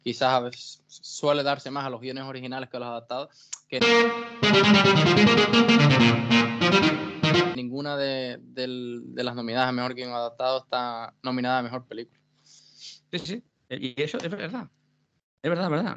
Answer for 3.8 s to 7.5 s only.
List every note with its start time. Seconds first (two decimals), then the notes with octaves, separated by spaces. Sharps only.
3.81 A#3
4.44 G#3
4.54 G3
4.64 G#3
4.75 G3
4.85 G3
4.96 D#3
5.06 F3
5.17 G#3
5.27 A#3
5.37 G#3
5.53 A#3
5.68 A#3
5.79 D3
5.90 C3
6.00 A#2
6.31 A#2
6.61 F3
6.72 G3
6.82 D#3
7.24 D#3
7.34 F3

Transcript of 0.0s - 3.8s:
quizás a veces suele darse más a los guiones originales que a los adaptados, que